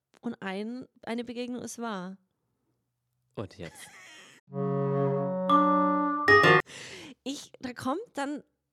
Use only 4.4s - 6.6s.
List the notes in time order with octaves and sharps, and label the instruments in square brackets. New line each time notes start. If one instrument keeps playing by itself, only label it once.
[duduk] C#3 [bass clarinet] F#3
[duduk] D4 [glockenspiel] D6
[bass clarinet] G2 [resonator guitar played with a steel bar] G#4 [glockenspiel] A#6
[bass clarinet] D#3 [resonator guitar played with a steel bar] F3 [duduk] F#4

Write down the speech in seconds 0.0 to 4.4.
Und ein, eine Begegnung ist wahr. Und jetzt?